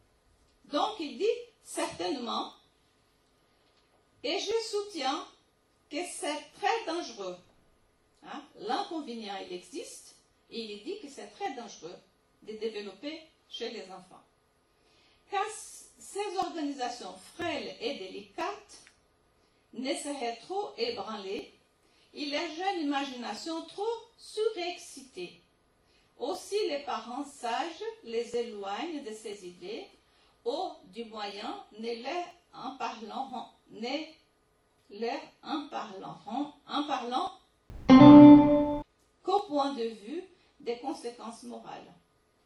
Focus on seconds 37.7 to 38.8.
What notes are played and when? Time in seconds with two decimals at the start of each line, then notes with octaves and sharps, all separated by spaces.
37.90 C4
38.00 C2 D4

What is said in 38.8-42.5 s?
qu'au point de vue des conséquences morales.